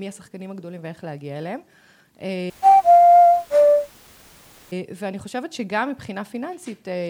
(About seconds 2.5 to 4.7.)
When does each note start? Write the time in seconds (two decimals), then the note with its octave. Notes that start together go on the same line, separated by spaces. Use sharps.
2.64 G5
2.85 F5
3.52 D5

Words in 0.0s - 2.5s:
מי השחקנים הגדולים ואיך להגיע אליהם. אה,